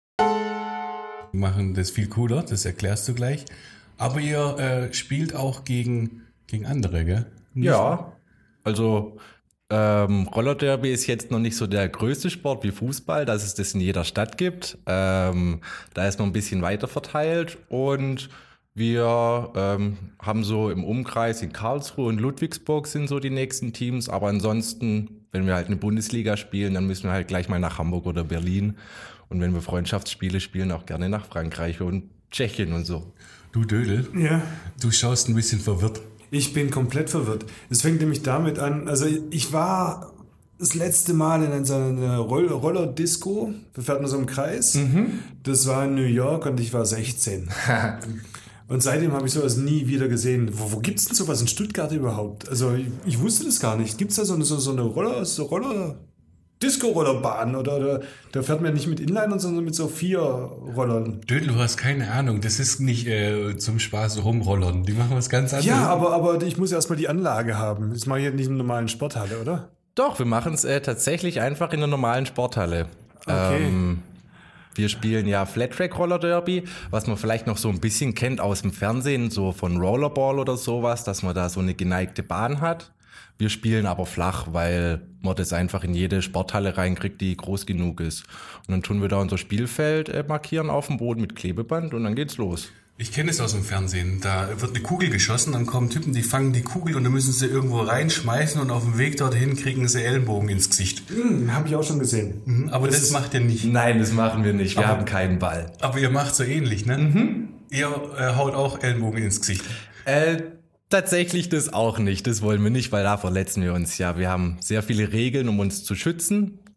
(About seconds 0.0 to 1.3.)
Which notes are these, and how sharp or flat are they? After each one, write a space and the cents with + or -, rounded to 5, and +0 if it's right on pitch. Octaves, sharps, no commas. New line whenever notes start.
G#3 +20 A4 +0 F#5 -25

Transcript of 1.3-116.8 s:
machen das viel cooler, das erklärst du gleich. Aber ihr äh, spielt auch gegen, gegen andere, gell? Ja. Also ähm, Rollerderby ist jetzt noch nicht so der größte Sport wie Fußball, dass es das in jeder Stadt gibt. Ähm, da ist noch ein bisschen weiter verteilt und wir ähm, haben so im Umkreis in Karlsruhe und Ludwigsburg sind so die nächsten Teams, aber ansonsten, wenn wir halt eine Bundesliga spielen, dann müssen wir halt gleich mal nach Hamburg oder Berlin und wenn wir Freundschaftsspiele spielen, auch gerne nach Frankreich und Tschechien und so. Du Dödel, Ja. du schaust ein bisschen verwirrt. Ich bin komplett verwirrt. Es fängt nämlich damit an, also ich war das letzte Mal in so einer Roll Roller-Disco, wir fährten so im Kreis. Das war in New York und ich war 16. und seitdem habe ich sowas nie wieder gesehen. Wo, wo gibt's denn sowas in Stuttgart überhaupt? Also ich, ich wusste das gar nicht. Gibt's da so eine, so, so eine Roller, so Roller, Disco-Rollerbahn oder, oder da fährt man nicht mit Inlinern, sondern mit so vier Rollern. Dödel, du hast keine Ahnung, das ist nicht äh, zum Spaß rumrollern. Die machen was ganz anderes. Ja, aber, aber ich muss erstmal die Anlage haben. Das mache ich jetzt nicht in einer normalen Sporthalle, oder? Doch, wir machen es äh, tatsächlich einfach in der normalen Sporthalle. Okay. Ähm, wir spielen ja Flat Track Roller Derby, was man vielleicht noch so ein bisschen kennt aus dem Fernsehen, so von Rollerball oder sowas, dass man da so eine geneigte Bahn hat. Wir spielen aber flach, weil man das einfach in jede Sporthalle reinkriegt, die groß genug ist. Und dann tun wir da unser Spielfeld äh, markieren auf dem Boden mit Klebeband und dann geht's los. Ich kenne es aus dem Fernsehen. Da wird eine Kugel geschossen, dann kommen Typen, die fangen die Kugel und dann müssen sie irgendwo reinschmeißen und auf dem Weg dorthin kriegen sie Ellenbogen ins Gesicht. Hm, habe ich auch schon gesehen. Mhm, Aber das, macht ihr nicht. Nein, das machen wir nicht. Wir Aber- haben keinen Ball. Aber ihr macht so ähnlich, ne? Ihr äh, haut auch Ellenbogen ins Gesicht. Äh, tatsächlich das auch nicht. Das wollen wir nicht, weil da verletzen wir uns ja. Wir haben sehr viele Regeln, um uns zu schützen.